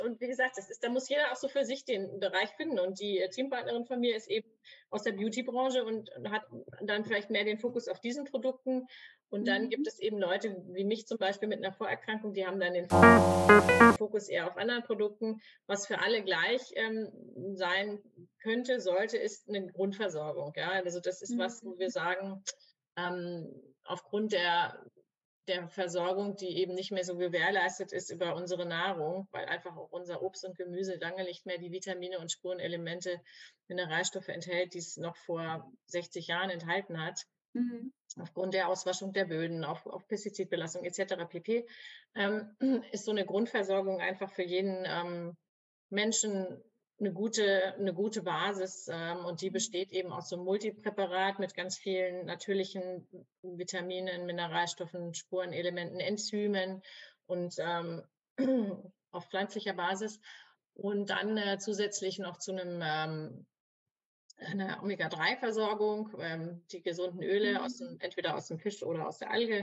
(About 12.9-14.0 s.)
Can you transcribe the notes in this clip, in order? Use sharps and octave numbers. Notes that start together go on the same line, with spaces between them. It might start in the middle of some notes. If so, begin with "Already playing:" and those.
Already playing: F#2 F3
A#3 A#4
G#3 G#4
B4
A#3 A#4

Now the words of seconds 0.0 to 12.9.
Und wie gesagt, das ist, da muss jeder auch so für sich den Bereich finden. Und die Teampartnerin von mir ist eben aus der Beauty-Branche und hat dann vielleicht mehr den Fokus auf diesen Produkten. Und dann mhm. gibt es eben Leute wie mich zum Beispiel mit einer Vorerkrankung, die haben dann den